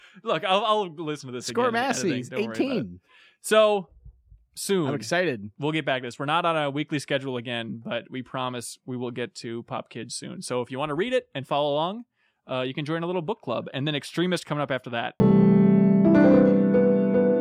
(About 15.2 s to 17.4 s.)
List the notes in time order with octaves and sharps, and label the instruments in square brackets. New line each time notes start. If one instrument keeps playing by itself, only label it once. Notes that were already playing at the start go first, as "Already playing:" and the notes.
Already playing: [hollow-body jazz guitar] C3 E3 G3 [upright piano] A3
[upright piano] E4
D4
C4
B3
B3
B3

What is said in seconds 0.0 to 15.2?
Look, I'll, I'll listen to this Score again. in editing. Massey's Don't worry about it. 18. So soon, I'm excited. we'll get back to this. We're not on a weekly schedule again, but we promise we will get to Pop Kids soon. So if you want to read it and follow along, uh, you can join a little book club, and then XTRMST coming up after that,